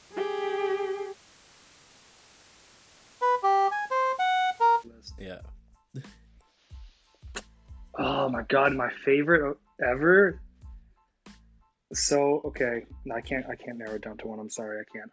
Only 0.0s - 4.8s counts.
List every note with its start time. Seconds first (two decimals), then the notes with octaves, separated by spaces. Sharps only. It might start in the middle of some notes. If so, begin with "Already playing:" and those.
0.13 G4 G#4
3.22 B4
3.43 G4
3.71 G#5
3.91 C5
4.19 F#5
4.60 A#4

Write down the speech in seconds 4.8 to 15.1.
list. Yeah. Oh my god, my favorite ever. So okay, no, I can't I can't narrow it down to one. I'm sorry, I can't.